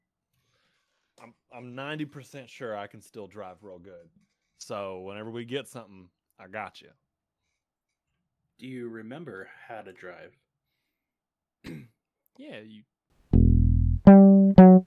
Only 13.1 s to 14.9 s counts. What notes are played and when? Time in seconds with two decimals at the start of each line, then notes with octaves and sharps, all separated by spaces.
13.33 E1
14.07 G3
14.58 F#3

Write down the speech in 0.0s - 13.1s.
I'm I'm 90% sure I can still drive real good. So whenever we get something, I got you. Do you remember how to drive? Yeah, you